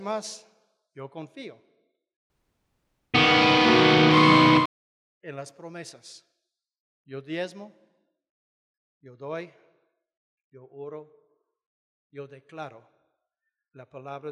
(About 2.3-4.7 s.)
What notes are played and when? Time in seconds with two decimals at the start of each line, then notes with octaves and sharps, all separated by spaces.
3.15 D#3 B3
3.63 A#3 F#4
4.11 C6 C#6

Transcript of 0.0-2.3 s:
más, yo confío